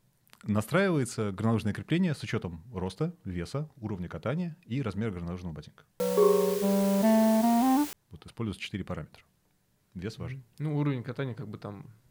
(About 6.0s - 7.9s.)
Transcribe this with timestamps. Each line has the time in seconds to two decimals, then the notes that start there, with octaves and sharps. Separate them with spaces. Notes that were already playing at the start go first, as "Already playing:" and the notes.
Already playing: F#3 B4
6.17 G#4
6.22 G4
6.61 G3
7.02 A3
7.42 A#3
7.62 C4
7.77 D4